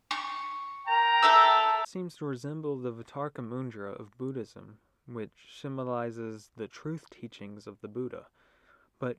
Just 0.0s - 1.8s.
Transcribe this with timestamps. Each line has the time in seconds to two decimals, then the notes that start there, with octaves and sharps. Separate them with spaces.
0.11 C#6
0.87 A#4 G5 A#5
1.23 A4 E5 E6